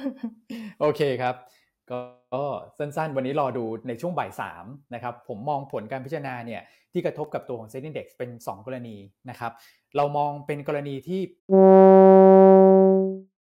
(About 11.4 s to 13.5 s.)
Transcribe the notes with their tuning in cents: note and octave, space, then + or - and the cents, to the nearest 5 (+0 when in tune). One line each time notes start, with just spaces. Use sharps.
G3 -45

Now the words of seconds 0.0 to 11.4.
โอเคครับก็สั้นๆ วันนี้รอดูในช่วงบ่ายสามนะครับ ผมมองผลการพิจารณาเนี่ย ที่กระทบกับตัวของเซ็นดิ้งเด็กเป็น 2 กรณี นะครับเรามองเป็นกรณีที่